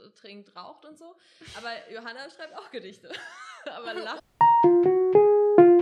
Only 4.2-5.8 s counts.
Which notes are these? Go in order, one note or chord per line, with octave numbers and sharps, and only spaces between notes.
A#5
F4
F#4
G#4
F4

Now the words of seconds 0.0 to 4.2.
trinkt, raucht und so. Aber Johanna schreibt auch Gedichte. Aber lacht.